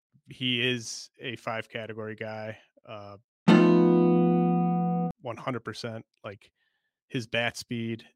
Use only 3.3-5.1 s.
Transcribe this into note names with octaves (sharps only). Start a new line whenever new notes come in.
F3 A3 B3 D#4 F4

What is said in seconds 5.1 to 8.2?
100%. Like his bat speed